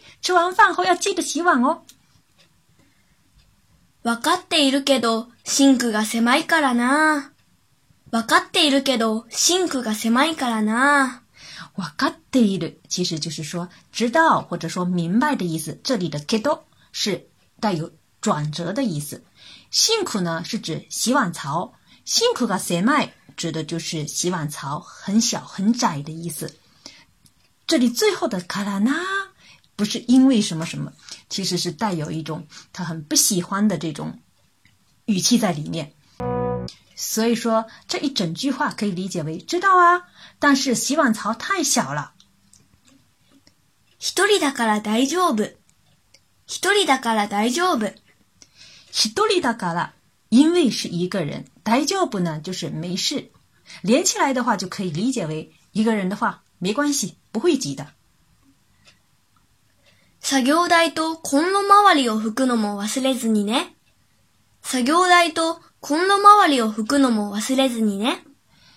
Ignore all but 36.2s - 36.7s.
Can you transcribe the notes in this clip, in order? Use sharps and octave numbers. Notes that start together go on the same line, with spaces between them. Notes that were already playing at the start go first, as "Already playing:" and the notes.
Already playing: C2 B2 F#3 B3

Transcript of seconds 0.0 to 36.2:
吃完饭后要记得洗碗哦。わかっているけどシンクが狭いからな。わかっているけどシンクが狭いからな。わかっている其实就是说知道或者说明白的意思。这里的けど是带有转折的意思。シンク呢是指洗碗槽，シンクが狭い指的就是洗碗槽很小很窄的意思。这里最后的“卡拉那”不是因为什么什么，其实是带有一种他很不喜欢的这种语气在里面。